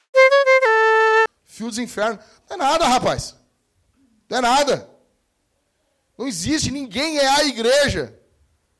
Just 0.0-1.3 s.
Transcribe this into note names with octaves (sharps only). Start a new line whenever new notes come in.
C5
C#5
C5
C5
A4